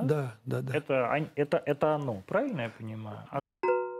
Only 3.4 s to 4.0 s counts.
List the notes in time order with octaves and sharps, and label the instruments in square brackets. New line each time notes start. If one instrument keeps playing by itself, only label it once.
[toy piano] F#4 B4 A#5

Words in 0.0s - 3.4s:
Да, да, да. Это, это, это оно, правильно я понимаю?